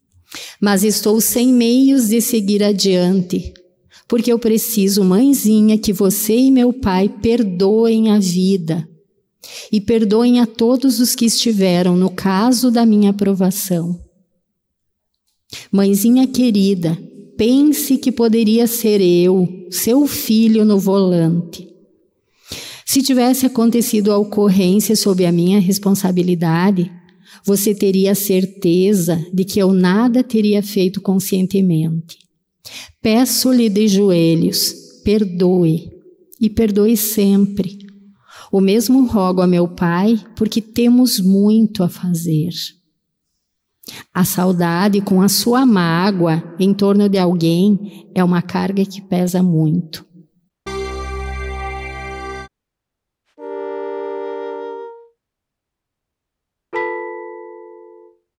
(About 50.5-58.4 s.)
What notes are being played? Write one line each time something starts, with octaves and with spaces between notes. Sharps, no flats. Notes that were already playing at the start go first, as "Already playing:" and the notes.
C2 G4 D6 C7
D4 G4 A#4
F4 A4 B4 A5 B5 B6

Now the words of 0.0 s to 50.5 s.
mas estou sem meios de seguir adiante, porque eu preciso, mãezinha, que você e meu pai perdoem a vida e perdoem a todos os que estiveram no caso da minha aprovação. Mãezinha querida, pense que poderia ser eu, seu filho, no volante. Se tivesse acontecido a ocorrência sob a minha responsabilidade, você teria certeza de que eu nada teria feito conscientemente. Peço-lhe de joelhos, perdoe, e perdoe sempre. O mesmo rogo a meu Pai, porque temos muito a fazer. A saudade com a sua mágoa em torno de alguém é uma carga que pesa muito.